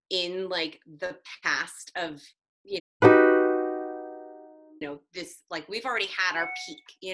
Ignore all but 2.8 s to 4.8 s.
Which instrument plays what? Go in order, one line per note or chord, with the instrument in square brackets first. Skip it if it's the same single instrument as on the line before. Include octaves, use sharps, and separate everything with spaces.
[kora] D#4 F#4 G4 B4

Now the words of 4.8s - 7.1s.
know this like we've already had our peak you